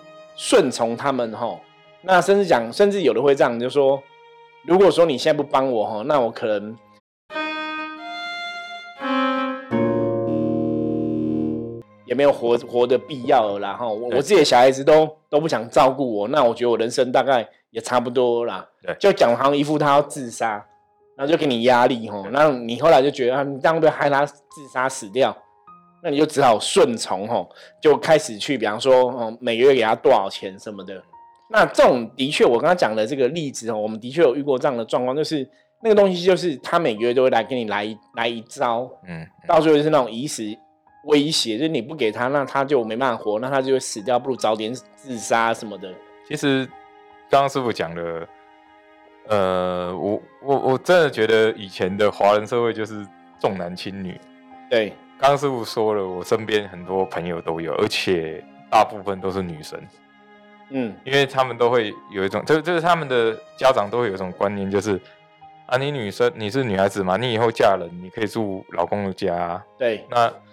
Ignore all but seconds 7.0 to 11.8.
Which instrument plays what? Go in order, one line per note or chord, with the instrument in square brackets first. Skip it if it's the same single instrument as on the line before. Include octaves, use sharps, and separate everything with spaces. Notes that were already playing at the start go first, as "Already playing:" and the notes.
[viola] D#4
F5
C4 C#4
[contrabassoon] D2 [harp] A#2 C#5
[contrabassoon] D#2